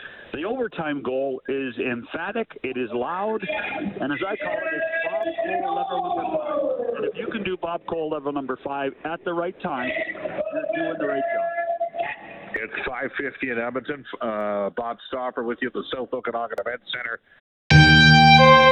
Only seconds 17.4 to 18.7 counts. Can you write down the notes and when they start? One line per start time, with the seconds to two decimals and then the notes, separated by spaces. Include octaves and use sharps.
17.71 D#2 G5
18.39 C5